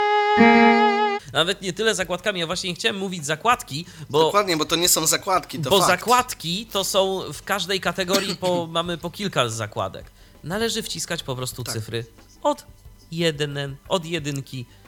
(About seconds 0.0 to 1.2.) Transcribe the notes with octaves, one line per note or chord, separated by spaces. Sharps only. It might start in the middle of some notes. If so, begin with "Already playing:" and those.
Already playing: G#4
A#3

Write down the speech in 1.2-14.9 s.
Nawet nie tyle zakładkami, ja właśnie nie chciałem mówić zakładki, bo... Dokładnie, bo to nie są zakładki, to Bo fakt. zakładki to są w każdej kategorii, po, mamy po kilka zakładek. Należy wciskać po prostu tak. cyfry od jeden, od jedynki